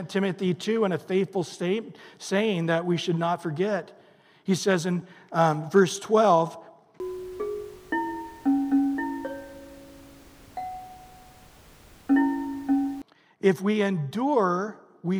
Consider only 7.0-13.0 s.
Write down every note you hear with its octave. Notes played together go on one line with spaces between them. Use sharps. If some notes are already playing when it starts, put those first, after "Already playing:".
Already playing: F#4
G#4
E4
C#4
C#4
E4
C#5
F#5
C#4
E4
C#4